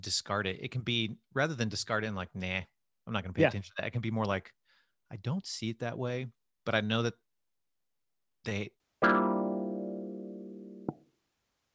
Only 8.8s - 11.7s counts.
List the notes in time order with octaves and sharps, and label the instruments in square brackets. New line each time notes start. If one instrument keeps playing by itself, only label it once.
[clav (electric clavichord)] G3 A#3 D4 E4 F4 C5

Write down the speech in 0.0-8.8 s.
discard it, it can be rather than discard it and like, nah, I'm not going to pay Yeah. attention to that. It can be more like, I don't see it that way, but I know that they